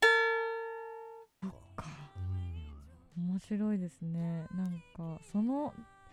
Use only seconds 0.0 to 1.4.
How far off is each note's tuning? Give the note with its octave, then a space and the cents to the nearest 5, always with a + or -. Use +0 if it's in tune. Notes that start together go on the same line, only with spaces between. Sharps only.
A#4 -40 A5 -30